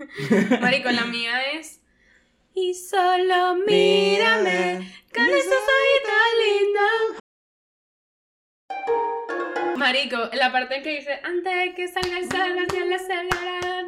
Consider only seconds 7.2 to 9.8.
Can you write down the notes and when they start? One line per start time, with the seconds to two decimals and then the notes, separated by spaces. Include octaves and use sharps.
8.70 G5
8.87 G#4 A#4
9.29 F4 C#5
9.40 C5
9.56 F4 B4 G#5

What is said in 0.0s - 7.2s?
Marico, la mía es... Y solo mírame con esos ojitos lindos.